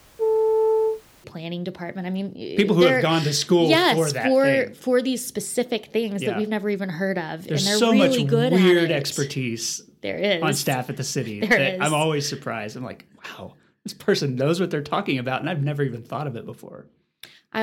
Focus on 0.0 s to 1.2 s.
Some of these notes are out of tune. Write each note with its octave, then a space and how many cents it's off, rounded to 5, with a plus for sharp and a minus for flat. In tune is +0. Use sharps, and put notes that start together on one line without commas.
A4 +0